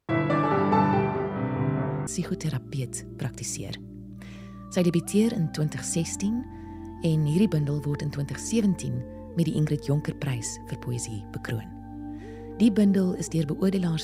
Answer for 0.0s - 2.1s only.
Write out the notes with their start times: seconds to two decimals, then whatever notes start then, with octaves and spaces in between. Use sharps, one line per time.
0.09 G1 E4 E5
0.29 E3 D4 D5
0.43 A4
0.51 G2 G3 G4
0.72 G1 A4 A5
0.92 D2 G4 G5
1.15 G3
1.35 C3
1.56 D2
1.77 G1